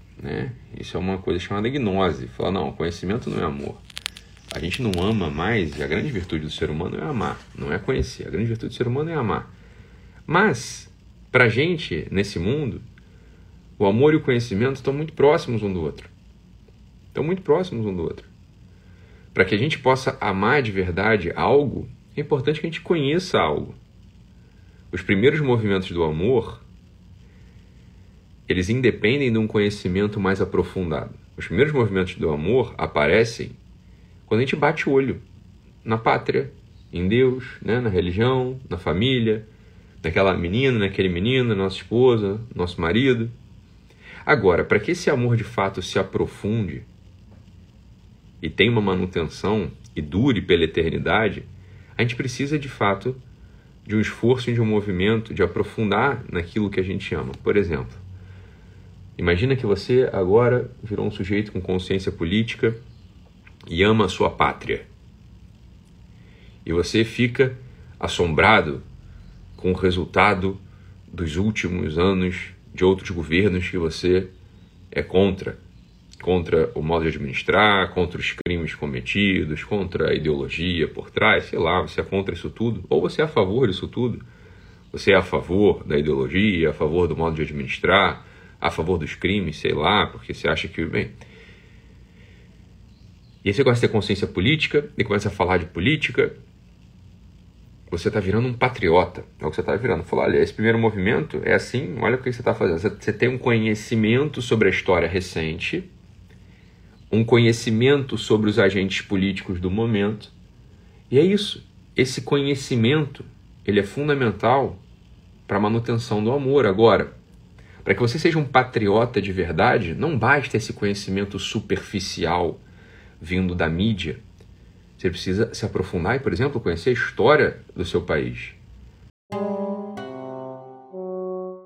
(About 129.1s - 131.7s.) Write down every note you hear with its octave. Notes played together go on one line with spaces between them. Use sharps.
G3 G#3
C3 F#4
F#3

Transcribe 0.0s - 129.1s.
né? Isso é uma coisa chamada gnose. Falar, não, conhecimento não é amor. A gente não ama mais, e a grande virtude do ser humano é amar, não é conhecer. A grande virtude do ser humano é amar. Mas, para a gente, nesse mundo, o amor e o conhecimento estão muito próximos um do outro. Estão muito próximos um do outro. Para que a gente possa amar de verdade algo, é importante que a gente conheça algo. Os primeiros movimentos do amor, eles independem de um conhecimento mais aprofundado. Os primeiros movimentos do amor aparecem quando a gente bate o olho na pátria, em Deus, né, na religião, na família, naquela menina, naquele menino, nossa esposa, nosso marido. Agora, para que esse amor de fato se aprofunde e tenha uma manutenção e dure pela eternidade, a gente precisa de fato de um esforço e de um movimento de aprofundar naquilo que a gente ama. Por exemplo, imagina que você agora virou um sujeito com consciência política e ama a sua pátria. E você fica assombrado com o resultado dos últimos anos de outros governos que você é contra. Contra o modo de administrar, contra os crimes cometidos, contra a ideologia por trás, sei lá, você é contra isso tudo, ou você é a favor disso tudo. Você é a favor da ideologia, a favor do modo de administrar, a favor dos crimes, sei lá, porque você acha que, bem, e aí você começa a ter consciência política e começa a falar de política. Você está virando um patriota. É o que você está virando. Falou, olha, esse primeiro movimento é assim, olha o que você está fazendo. Você tem um conhecimento sobre a história recente, um conhecimento sobre os agentes políticos do momento. E é isso. Esse conhecimento, ele é fundamental para a manutenção do amor. Agora, para que você seja um patriota de verdade, não basta esse conhecimento superficial vindo da mídia. Você precisa se aprofundar e, por exemplo, conhecer a história do seu país.